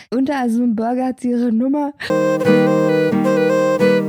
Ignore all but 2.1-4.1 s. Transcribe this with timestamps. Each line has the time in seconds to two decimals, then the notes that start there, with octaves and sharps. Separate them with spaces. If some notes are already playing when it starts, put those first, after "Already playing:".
Already playing: D#3 G3 A#3 C5
2.40 C5
2.44 D#3 G3 A#3 B4
2.67 C5
2.89 B4
3.11 D#3 G3 A#3
3.24 C5
3.37 B4
3.50 C5
3.79 D#3 G3 A#3 B4